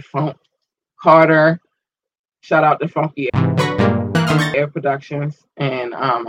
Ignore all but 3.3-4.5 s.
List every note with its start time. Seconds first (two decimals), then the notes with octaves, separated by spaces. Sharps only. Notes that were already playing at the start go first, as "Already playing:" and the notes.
3.34 G#2 C3 E3
3.57 D3 F#3 B4 B5 C#6 A#6
3.78 G2 A#2 G3 G#3 A#3
4.15 E3 A#3 F#6
4.27 D3 D#3 E5 C6 D#6 F6
4.38 C#6 G6 A6 A#6